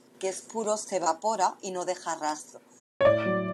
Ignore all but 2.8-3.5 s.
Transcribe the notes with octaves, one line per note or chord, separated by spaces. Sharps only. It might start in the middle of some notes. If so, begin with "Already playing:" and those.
C#5
A2 D5
F#3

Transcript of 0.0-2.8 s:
que es puro, se evapora y no deja rastro.